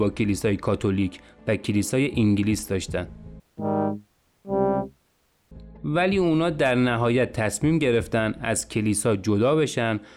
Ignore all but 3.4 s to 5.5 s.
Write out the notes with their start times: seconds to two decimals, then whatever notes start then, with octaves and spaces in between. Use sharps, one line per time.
3.58 G#2 D#3 G3
4.48 C#2 C3 G3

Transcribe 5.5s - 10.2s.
ولی اونا در نهایت تصمیم گرفتن از کلیسا جدا بشن